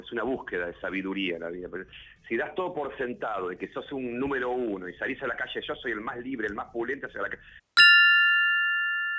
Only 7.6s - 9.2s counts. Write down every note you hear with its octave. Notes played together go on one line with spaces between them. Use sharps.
F6 A6 F7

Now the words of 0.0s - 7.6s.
Es una búsqueda de sabiduría la vida. Pero si das todo por sentado de que sos un número uno y salís a la calle, yo soy el más libre, el más pulente hacia la calle,